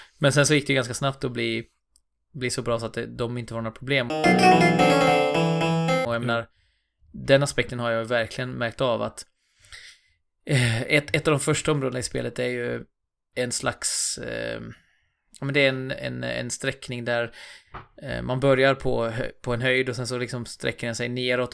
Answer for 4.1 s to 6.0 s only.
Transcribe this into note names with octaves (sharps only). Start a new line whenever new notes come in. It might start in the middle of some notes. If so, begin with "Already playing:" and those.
Already playing: D#3
B1 F4
G4
F#4
E3
F4
D3 C4
C#4
C4
D3
E3
E3
C4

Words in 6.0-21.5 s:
Och jag Mm. menar, den aspekten har jag verkligen märkt av att eh, ett, ett av de första områdena i spelet är ju en slags, eh, ja men det är en, en, en sträckning där eh, man börjar på, på en höjd och sen så liksom sträcker den sig neråt